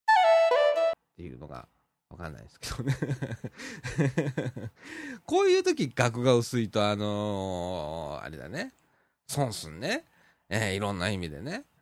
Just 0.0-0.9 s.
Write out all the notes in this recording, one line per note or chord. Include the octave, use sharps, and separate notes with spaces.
A5
F#5
E5
B4
D5
E5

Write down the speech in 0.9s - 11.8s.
っていうのがわかんないですけどね。こういう時学が薄いと、あのーあれだね。損すんね。えーいろんな意味でね。